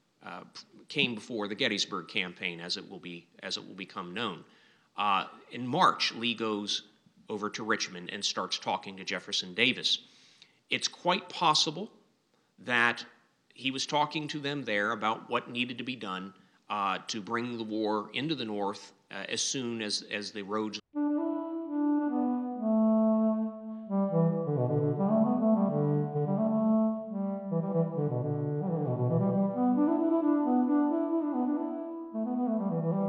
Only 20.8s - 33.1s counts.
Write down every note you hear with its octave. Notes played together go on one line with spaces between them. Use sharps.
D4
D4
E4
D4
D4
B3
A3
G3
E3
D3
B2
D3
D3
G3
A3
B3
A3
G3
D3
D3
G3
A3
A3
G3
E3
G3
E3
D3
B2
D3
G3
E3
D3
B2
B2
E3
G3
G3
B3
D4
E4
E4
E4
D4
B3
D4
E4
E4
D4
B3
D4
E4
A3
B3
B3
A3
G3
E3
E3
G3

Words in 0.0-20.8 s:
uh, came before the Gettysburg campaign, as it will be as it will become known. Uh, in March, Lee goes over to Richmond and starts talking to Jefferson Davis. It's quite possible that he was talking to them there about what needed to be done uh, to bring the war into the north uh, as soon as, as the roads